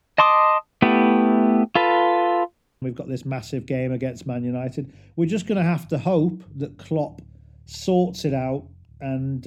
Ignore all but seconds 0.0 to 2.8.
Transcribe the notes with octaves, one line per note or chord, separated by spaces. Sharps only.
D#5 A5 C6 D6 D#6
A3 B3 E4 G4
F4 A4 B4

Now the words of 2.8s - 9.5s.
we've got this massive game against Man United. We're just going to have to hope that Klopp sorts it out, and